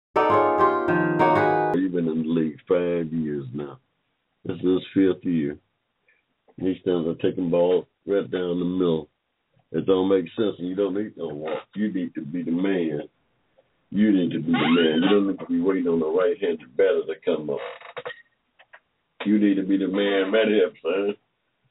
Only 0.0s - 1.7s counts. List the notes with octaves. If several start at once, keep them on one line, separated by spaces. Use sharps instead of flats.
B3 D#4 A4 D5
F4 G#4 C#5
F4 G4 C#5
D#3 F3
A#3 D#4 F#4 C#5
F#4 G#4 B4